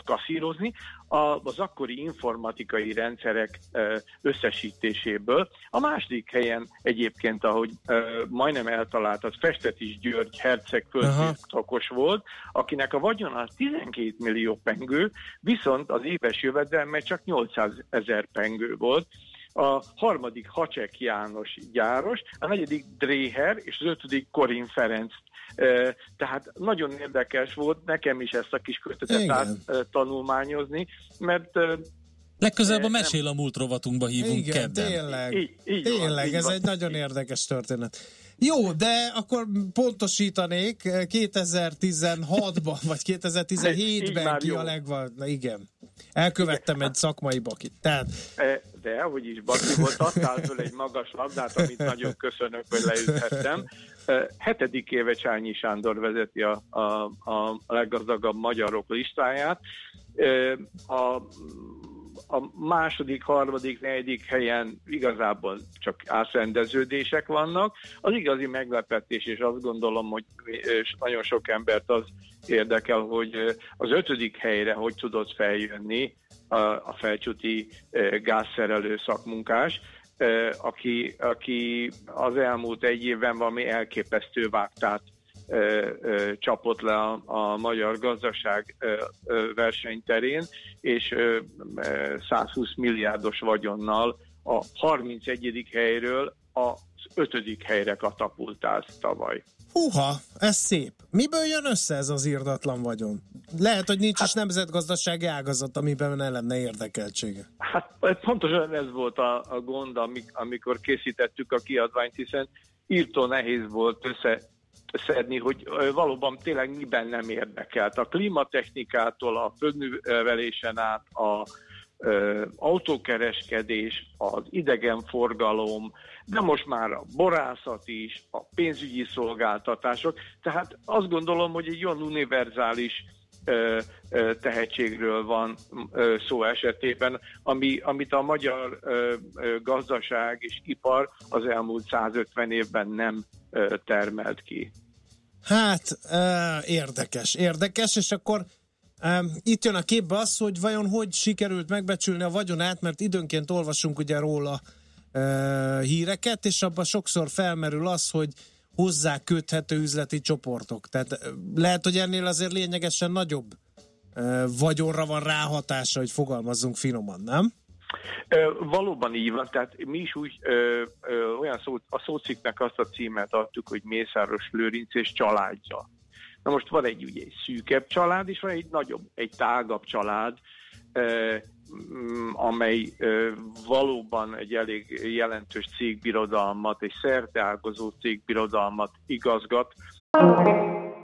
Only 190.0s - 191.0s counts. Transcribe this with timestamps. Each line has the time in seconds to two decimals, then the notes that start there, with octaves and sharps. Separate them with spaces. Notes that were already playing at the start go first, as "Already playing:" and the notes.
190.14 D#4
190.20 F3 C#4
190.29 A#3
190.38 F3
190.46 G#3